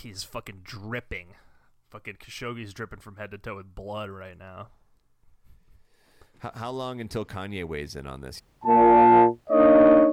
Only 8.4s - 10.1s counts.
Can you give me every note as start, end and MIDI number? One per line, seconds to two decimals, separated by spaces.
8.65 9.25 46
8.65 9.25 81
9.50 10.10 58
9.50 10.10 62
9.50 10.10 63
9.50 10.10 73
9.50 10.10 75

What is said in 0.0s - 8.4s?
He's fucking dripping. Fucking Khashoggi's dripping from head to toe with blood right now. How, how long until Kanye weighs in on this?